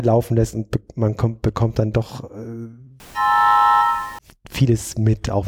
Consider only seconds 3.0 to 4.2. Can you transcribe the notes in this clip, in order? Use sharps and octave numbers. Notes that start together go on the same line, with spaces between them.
G#5 A#5 C6 E6 A6 A#6